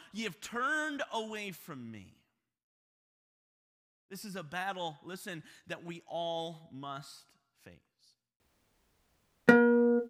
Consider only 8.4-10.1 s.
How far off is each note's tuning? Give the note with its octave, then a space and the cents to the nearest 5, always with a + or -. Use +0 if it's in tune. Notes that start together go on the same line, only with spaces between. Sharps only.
A#3 +40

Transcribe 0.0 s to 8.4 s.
You have turned away from me. This is a battle, listen, that we all must face.